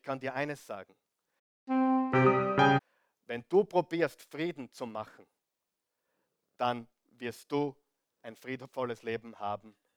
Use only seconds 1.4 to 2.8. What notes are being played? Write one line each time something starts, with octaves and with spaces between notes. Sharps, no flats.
C4
C3 G4
G3 D#6
C#3 G5 G#5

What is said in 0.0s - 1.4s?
kann dir eines sagen.